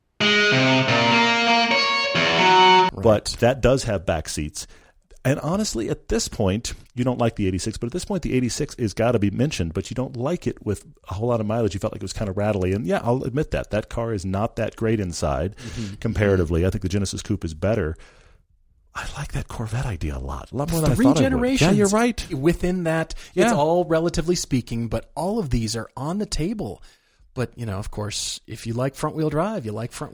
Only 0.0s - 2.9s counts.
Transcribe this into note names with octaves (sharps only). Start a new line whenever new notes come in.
G#3
C3
A#2
A#3
A#3
C#5
E2
F#3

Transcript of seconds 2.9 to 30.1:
right. but that does have back seats. And honestly, at this point, you don't like the 86, but at this point, the 86 is got to be mentioned, but you don't like it with a whole lot of mileage. You felt like it was kind of rattly. And yeah, I'll admit that. That car is not that great inside mm-hmm. comparatively. I think the Genesis Coupe is better. I like that Corvette idea a lot. A lot more than three I thought I would. generations. Yeah, you're right. Within that, it's Yeah. all relatively speaking, but all of these are on the table. But you know, of course, if you like front wheel drive, you like front